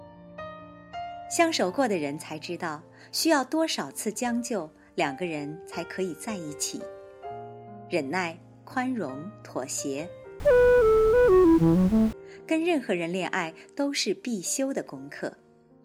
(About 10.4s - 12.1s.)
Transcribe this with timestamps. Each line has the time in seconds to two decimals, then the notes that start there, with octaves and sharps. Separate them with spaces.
10.45 D5
10.51 B4
10.82 A4
11.13 B4
11.29 F#4
11.45 E4
11.60 E3
11.75 F#3
11.91 A3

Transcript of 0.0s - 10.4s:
相守过的人才知道，需要多少次将就，两个人才可以在一起。忍耐。宽容、妥协，